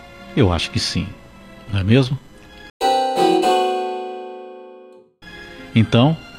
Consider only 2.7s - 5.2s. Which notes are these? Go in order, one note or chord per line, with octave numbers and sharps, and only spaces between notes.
C4 D4 G4 A#4 B4
D3 F#3 A#3 B3 E4 G4
A3 B3 D4 F#4 C5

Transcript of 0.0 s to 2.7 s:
Eu acho que sim. Não é mesmo?